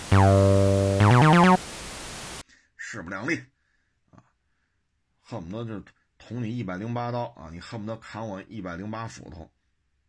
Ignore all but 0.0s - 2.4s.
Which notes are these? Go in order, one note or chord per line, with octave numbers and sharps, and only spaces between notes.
G2
G#2
B2
D#3
F3
F#3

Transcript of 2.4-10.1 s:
势不两立，啊，恨不得就捅你一百零八刀啊，你恨不得砍我一百零八斧头，